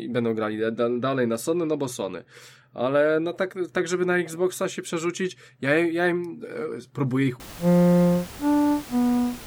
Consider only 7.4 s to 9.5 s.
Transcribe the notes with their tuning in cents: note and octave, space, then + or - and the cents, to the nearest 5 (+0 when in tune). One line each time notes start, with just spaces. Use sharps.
F3 +15
D4 +0
B3 -20